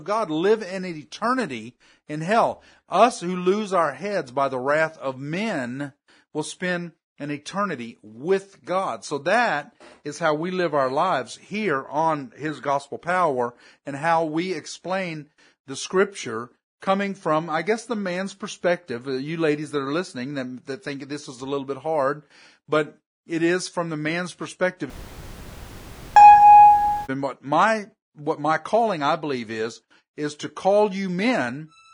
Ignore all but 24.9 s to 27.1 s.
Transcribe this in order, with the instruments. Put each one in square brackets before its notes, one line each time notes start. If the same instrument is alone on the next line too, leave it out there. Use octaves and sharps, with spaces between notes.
[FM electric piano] G#5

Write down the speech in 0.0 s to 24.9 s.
God live in eternity in hell. Us who lose our heads by the wrath of men will spend an eternity with God. So that is how we live our lives here on His Gospel Power and how we explain the scripture coming from, I guess, the man's perspective. Uh, you ladies that are listening that, that think this is a little bit hard, but it is from the man's perspective.